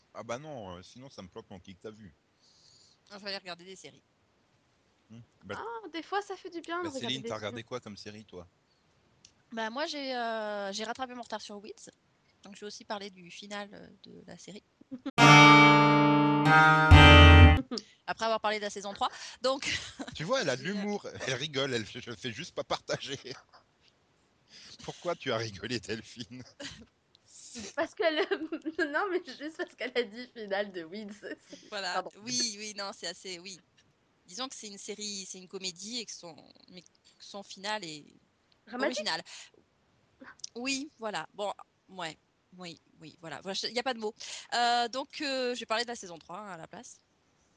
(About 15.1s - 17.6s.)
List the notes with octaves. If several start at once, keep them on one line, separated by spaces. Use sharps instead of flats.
D3 G#3 A#3
D#3
E2 D3 D#3